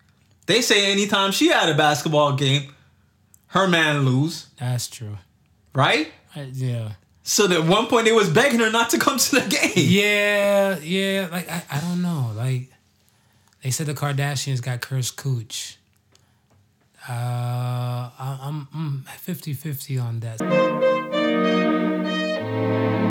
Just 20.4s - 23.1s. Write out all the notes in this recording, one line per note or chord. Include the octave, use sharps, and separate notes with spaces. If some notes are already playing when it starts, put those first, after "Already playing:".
Already playing: D#3 F#3 A#3 D#4
C5
C5
F#3 A#3 D#4 D5
D#5
D#5
A2 F#3 A3 C4 D#4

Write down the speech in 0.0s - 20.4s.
They say anytime she had a basketball game, her man lose, That's true. right? I- yeah. So at one point they was begging her not to come to the game. Yeah, yeah. Like I, I don't know. Like they said the Kardashians got cursed cooch. Uh, I, I'm I'm 50-50 on that.